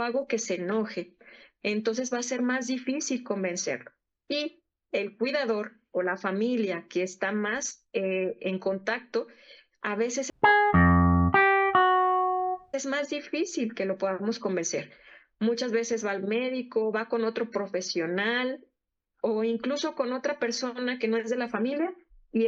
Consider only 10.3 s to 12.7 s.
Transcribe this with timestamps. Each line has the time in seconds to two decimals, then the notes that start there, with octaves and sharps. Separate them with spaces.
10.43 G#4
10.74 F2
11.34 G4
11.75 F#4